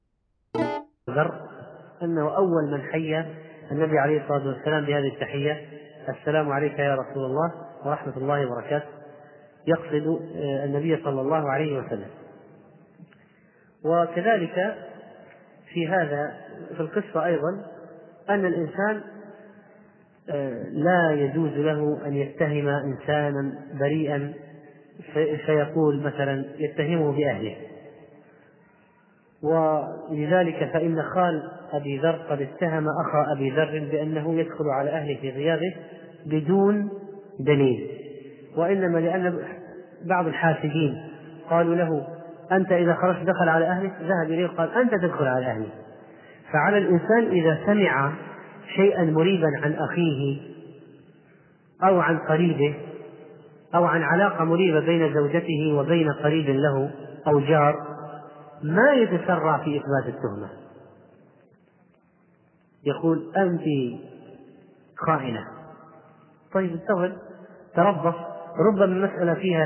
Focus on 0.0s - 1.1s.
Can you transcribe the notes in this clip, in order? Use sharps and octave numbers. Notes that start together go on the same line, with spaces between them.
D4 E4 G#4 A4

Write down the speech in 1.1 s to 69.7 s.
ذر أنه أول من حيا النبي عليه الصلاة والسلام بهذه التحية. السلام عليك يا رسول الله ورحمة الله وبركاته. يقصد آه، النبي صلى الله عليه وسلم. وكذلك في هذا في القصة أيضا أن الإنسان آه، لا يجوز له أن يتهم إنسانا بريئا فيقول مثلا يتهمه بأهله. ولذلك فإن خال أبي ذر قد اتهم أخا أبي ذر بأنه يدخل على أهله في غيابه بدون دليل. وإنما لأن بعض الحاسدين قالوا له أنت إذا خرجت دخل على أهلك ذهب إليه وقال أنت تدخل على أهلي. فعلى الإنسان إذا سمع شيئا مريبا عن أخيه أو عن قريبه أو عن علاقة مريبة بين زوجته وبين قريب له أو جار ما يتسرع في إثبات التهمة. يقول أنت خائنة. طيب انتظر تربص. ربما المسألة فيها